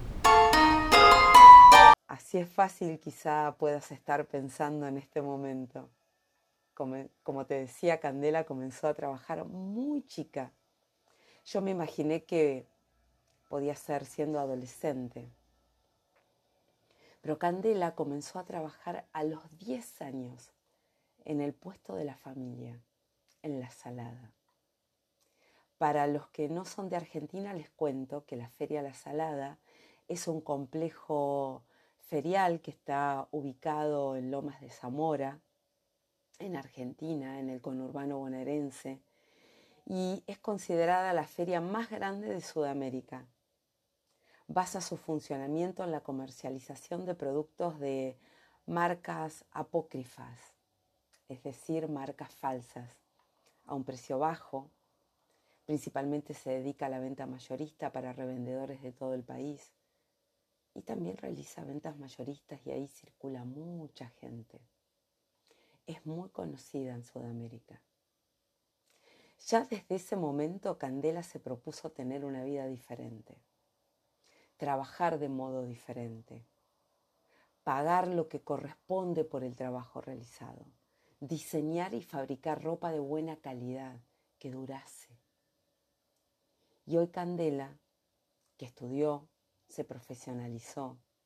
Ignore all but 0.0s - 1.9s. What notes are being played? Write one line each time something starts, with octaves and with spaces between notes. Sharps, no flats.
A4 F5 C#6
D#4
G#4 C5 F5 D#6
C6
B5 C#6
D5 G5 A5 A#5